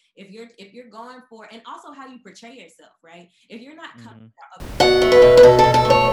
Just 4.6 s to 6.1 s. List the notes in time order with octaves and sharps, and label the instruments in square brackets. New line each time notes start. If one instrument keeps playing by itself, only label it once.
[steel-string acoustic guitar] B2 F#5
A3
B4
B2
B4
B2 A4
A4
B2
A4
A3
C#5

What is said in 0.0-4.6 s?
if you're if you're going for, and also how you portray yourself, right? If you're not coming mm-hmm.